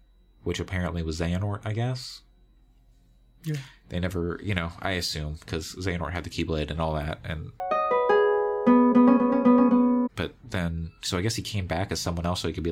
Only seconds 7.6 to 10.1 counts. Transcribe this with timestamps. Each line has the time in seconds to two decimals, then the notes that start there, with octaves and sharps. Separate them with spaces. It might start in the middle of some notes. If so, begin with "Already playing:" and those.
Already playing: C#5 F#5
7.71 D#5
7.91 B4
8.09 G#4
8.66 B3
8.95 B3
9.07 C#4
9.20 B3
9.32 C#4
9.45 B3
9.58 C#4
9.71 B3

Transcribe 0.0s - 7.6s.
which apparently was Xehanort, I guess. Yeah. They never, you know, I assume because Xehanort had the Keyblade and all that, and